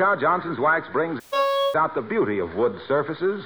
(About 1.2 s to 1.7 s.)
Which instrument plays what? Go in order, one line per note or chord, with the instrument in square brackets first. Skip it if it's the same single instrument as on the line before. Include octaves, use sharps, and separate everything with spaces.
[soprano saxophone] C#5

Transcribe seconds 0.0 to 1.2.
how Johnson's wax brings